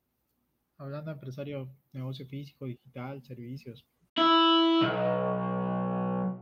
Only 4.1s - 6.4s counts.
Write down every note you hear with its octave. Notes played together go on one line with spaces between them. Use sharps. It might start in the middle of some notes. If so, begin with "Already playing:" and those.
E4
B1